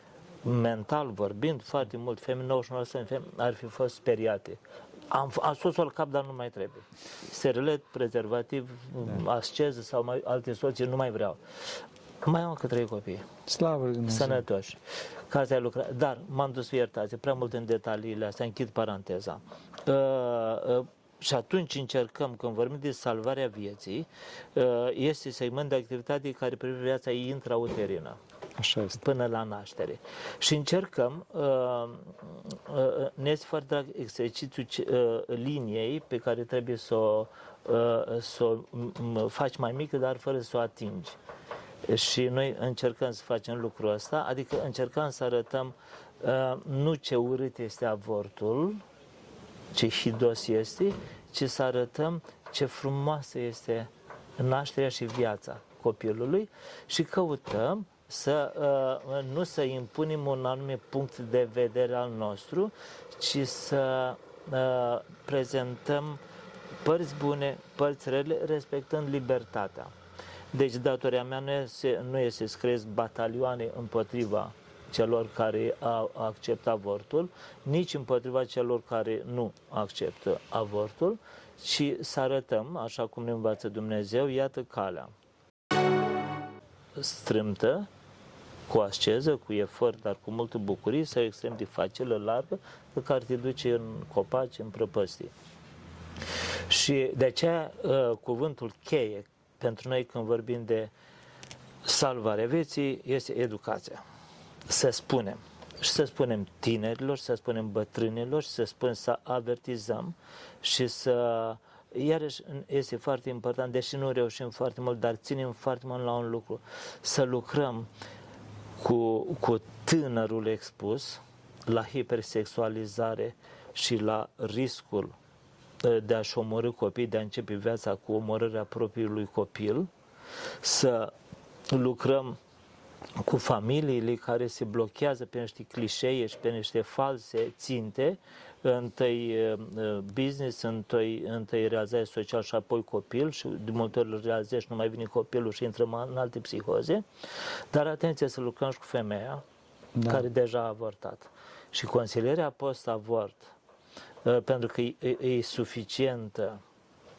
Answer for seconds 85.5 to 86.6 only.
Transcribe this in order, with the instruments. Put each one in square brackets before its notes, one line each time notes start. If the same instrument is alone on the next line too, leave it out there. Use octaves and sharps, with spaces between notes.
[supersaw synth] G#2 D3 F#4 F#5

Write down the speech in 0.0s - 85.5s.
mental vorbind, foarte mult, femei, 99% femei ar fi fost speriate. Am, am sus-o cap, dar nu mai trebuie. Serelet, prezervativ, da. asceză sau mai, alte soții, nu mai vreau. Mai am încă trei copii. Slavă Lui Dumnezeu. Sănătoși. Ca să ai lucrat. Dar m-am dus, iertați, prea mult în detaliile astea, închid paranteza. Uh, uh, și atunci încercăm, când vorbim de salvarea vieții, uh, este segment de activitate care privește viața intrauterină. Așa este. până la naștere. Și încercăm, uh, uh, ne este foarte drag exercițiul uh, liniei pe care trebuie să o, uh, să o faci mai mică, dar fără să o atingi. Și noi încercăm să facem lucrul ăsta, adică încercăm să arătăm uh, nu ce urât este avortul, ce hidos este, ci să arătăm ce frumoasă este nașterea și viața copilului și căutăm să uh, nu să impunem un anume punct de vedere al nostru, ci să uh, prezentăm părți bune, părți rele, respectând libertatea. Deci datoria mea nu este, nu este să crez batalioane împotriva celor care au acceptat avortul, nici împotriva celor care nu acceptă avortul, ci să arătăm, așa cum ne învață Dumnezeu, iată calea